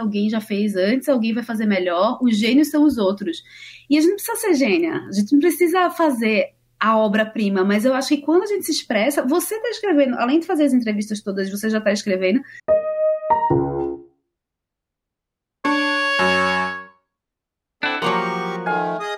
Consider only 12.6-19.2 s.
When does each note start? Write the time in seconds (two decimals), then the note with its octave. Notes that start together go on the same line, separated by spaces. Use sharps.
12.68 D#5
13.30 A#5
13.50 C#2
15.65 D4 C#5
16.19 F#2
17.83 C4 D4 E4 A4 D5 F#5
18.02 F3 F#3 A#3 G4 A#4 C6 C#6
18.66 D#3 A3 F5 G#5
19.00 G#4 D#5 D#6